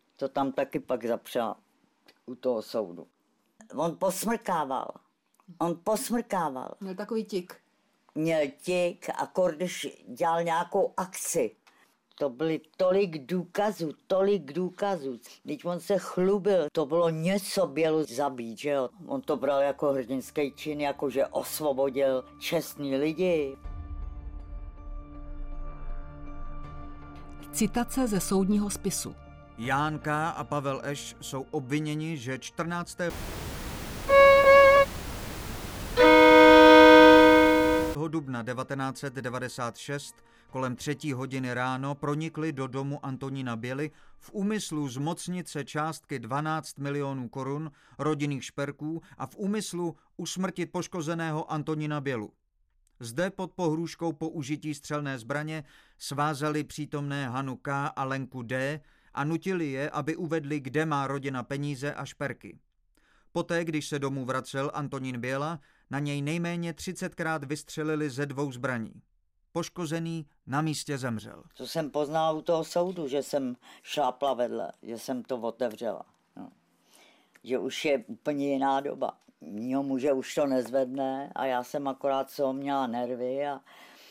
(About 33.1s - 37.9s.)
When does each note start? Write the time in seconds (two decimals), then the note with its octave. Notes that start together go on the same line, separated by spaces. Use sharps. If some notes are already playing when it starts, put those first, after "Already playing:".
34.10 C#5
34.46 C#5
35.97 D#4 B4